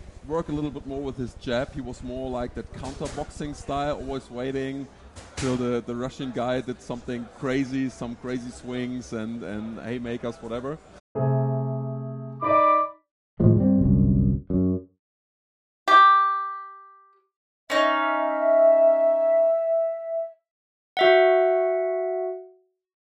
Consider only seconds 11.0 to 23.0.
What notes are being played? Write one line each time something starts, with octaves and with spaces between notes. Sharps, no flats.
C3 A3 G#4
D#4 D5 D#5 B5 D6
D#2 A2 F3 G#3
G2 G3 B3 C4
G1 C2 F#2
F#2
G4
C#4 D#4 E5
F#4 E5 F#5